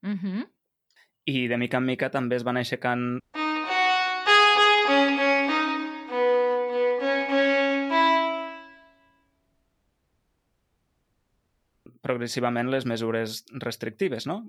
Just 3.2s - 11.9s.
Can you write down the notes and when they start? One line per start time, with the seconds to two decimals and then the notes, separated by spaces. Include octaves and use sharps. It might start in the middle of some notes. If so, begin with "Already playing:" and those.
3.35 D#4
3.66 F#4
4.27 G#4
4.57 G#4
4.88 C#4
5.18 C#4
5.49 D#4
6.09 B3
6.70 B3
7.00 C#4
7.30 C#4
7.91 E4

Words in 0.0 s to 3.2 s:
Uh -huh. I de mica en mica també es van aixecant